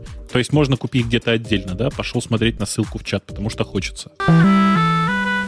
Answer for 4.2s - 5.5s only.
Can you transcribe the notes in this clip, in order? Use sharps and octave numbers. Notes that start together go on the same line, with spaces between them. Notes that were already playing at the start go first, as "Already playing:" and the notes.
Already playing: G4
E3
G3 E4
E3 A4
G3 B4
B4